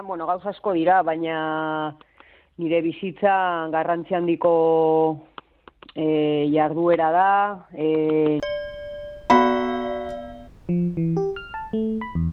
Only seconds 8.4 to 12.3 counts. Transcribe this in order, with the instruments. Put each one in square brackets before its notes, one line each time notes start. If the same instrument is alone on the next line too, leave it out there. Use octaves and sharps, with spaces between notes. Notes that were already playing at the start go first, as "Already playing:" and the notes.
[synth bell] D5
[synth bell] B3 D5 F5 [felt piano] F#4 B5
[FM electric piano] F3
E3
G4
F6
A5
A3
B5
E2